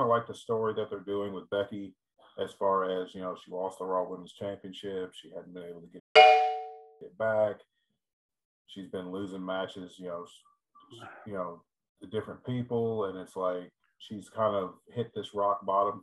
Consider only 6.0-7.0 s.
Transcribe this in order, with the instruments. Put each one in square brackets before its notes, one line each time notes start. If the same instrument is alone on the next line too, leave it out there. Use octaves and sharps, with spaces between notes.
[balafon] A4 D#5 F#5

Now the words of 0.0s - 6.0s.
of like the story that they're doing with Becky, as far as you know, she lost the Raw Women's Championship. She hadn't been able to get